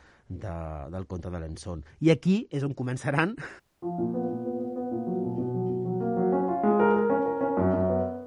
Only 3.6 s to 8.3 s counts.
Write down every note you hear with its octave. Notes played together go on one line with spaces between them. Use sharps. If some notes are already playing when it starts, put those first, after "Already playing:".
F3
A#2
B3
A#2
B3
B3
B3
A#2
F#3
B2
B2
F#3
B2
F#3
A#3
F#3
C#4
F4
G#3
A#4
A#4
C#4
A#4
C#4
F#2
F#2
B3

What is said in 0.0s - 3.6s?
de, del comte de Lençon. I aquí és on començaran,